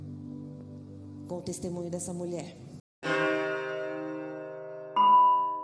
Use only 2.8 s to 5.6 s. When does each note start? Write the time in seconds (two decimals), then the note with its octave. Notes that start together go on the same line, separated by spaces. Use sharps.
3.03 C3 D#3 C5
4.96 B5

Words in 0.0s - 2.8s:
com o testemunho dessa mulher.